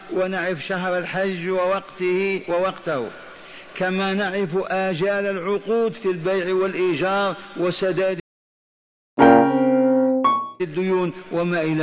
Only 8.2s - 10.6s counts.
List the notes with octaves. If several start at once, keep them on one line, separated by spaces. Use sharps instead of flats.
A#2 C#3 A#4 G5
C4
C#6